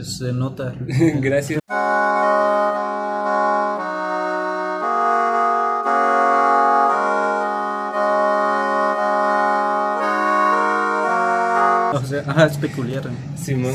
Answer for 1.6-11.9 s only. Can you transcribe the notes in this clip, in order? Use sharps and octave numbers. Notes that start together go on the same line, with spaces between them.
G#3 C#4 F#4 F#5
F#5
D#5
G#3 C#4 F#4
F#4
F#3 D#4 F#4
A#3 F#4 G#4
G#4
A#3 C#4 F#4 G#4
G#3 C#4 F#4 A#4
D#5
G#3 C#4 F#4 D#5
G#3 C#4 F#4
A#4
G#3 D#4 F#4 C#5
A#4
F#3 A#3 F#4
G#4